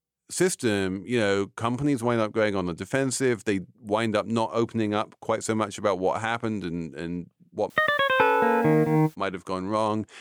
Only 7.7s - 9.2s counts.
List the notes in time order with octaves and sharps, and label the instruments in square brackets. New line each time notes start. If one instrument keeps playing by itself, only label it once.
[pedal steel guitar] D#5
D5
C#5
C5
C#4 A4 B4
A#3
D#3
D#3